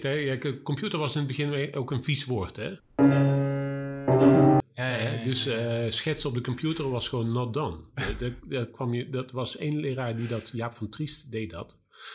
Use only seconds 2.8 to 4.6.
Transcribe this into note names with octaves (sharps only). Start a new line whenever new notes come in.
C#3
C3
C#3
D#3